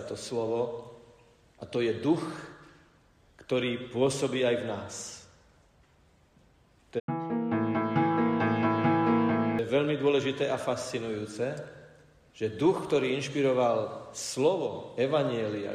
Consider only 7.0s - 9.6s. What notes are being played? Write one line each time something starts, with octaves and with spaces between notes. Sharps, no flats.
E3
A#3
A2
A2
E3
A#3
A2
A2
E3
A#3
A2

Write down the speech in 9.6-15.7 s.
je veľmi dôležité a fascinujúce, že duch, ktorý inšpiroval slovo Evanielia,